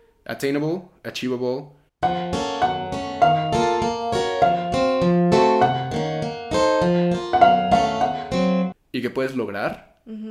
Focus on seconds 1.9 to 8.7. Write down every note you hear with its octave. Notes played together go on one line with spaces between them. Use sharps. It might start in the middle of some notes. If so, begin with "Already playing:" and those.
F3 F#5
A#3 C#4 A4
F#3 F#5
A3 C#4
D#3 F5
A#3 F4 A4
A#3
C#4 F#4 A#4 C#5
F3 F5
C4 F#4
F3
A3 C4 F#4 A4
C3 F#5
D#3 A#3 C#4
A#3
D#4 A4 C5
F3
A#3 F4
F#5
F#3 F5
A3 C#4 A4 F5
C#3 F#5
F#3 C4